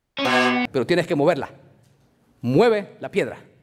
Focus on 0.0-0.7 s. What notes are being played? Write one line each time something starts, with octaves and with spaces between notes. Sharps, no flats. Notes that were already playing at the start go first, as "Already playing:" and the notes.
C#4
B2 B3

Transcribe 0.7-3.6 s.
pero tienes que moverla mueve la piedra.